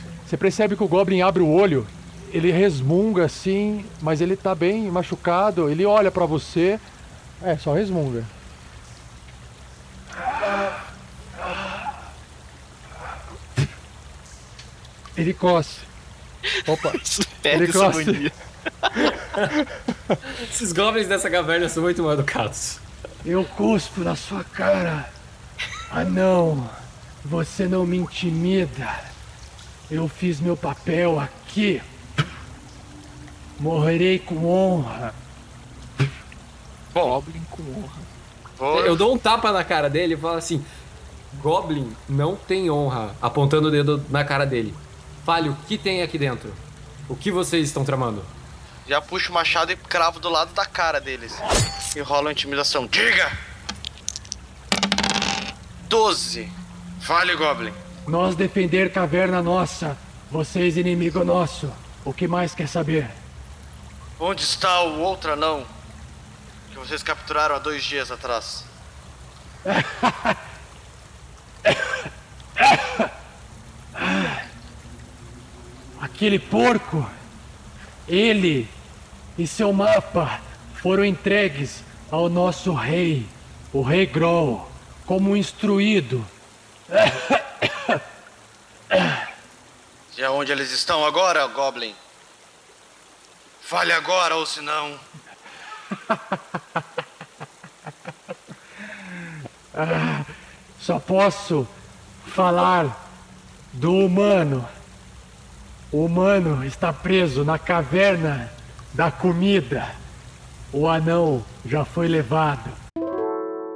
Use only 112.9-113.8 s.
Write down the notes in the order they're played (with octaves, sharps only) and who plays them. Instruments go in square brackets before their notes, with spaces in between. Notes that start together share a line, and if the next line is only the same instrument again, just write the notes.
[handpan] E4
C5
C#5
F#4
A4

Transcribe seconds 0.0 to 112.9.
Você percebe que o Goblin abre o olho, ele resmunga assim, mas ele tá bem machucado, ele olha pra você. É, só resmunga. Ele coce. Opa, Perde ele agonia. Esses Goblins dessa caverna são muito mal educados. Eu cuspo na sua cara. Ah não, você não me intimida. Eu fiz meu papel aqui. Morrerei com honra. Goblin com honra. Eu dou um tapa na cara dele e falo assim: Goblin não tem honra, apontando o dedo na cara dele. Fale o que tem aqui dentro. O que vocês estão tramando? Já puxo o machado e cravo do lado da cara deles. E rola uma intimidação. Diga! 12. Fale, Goblin. Nós defender caverna nossa, vocês inimigo nosso. O que mais quer saber? Onde está o outro anão que vocês capturaram há dois dias atrás? Aquele porco, ele e seu mapa foram entregues ao nosso rei, o rei Groll, como instruído. E aonde eles estão agora, Goblin? Fale agora, ou senão. Só posso falar do humano. O humano está preso na caverna da comida. O anão já foi levado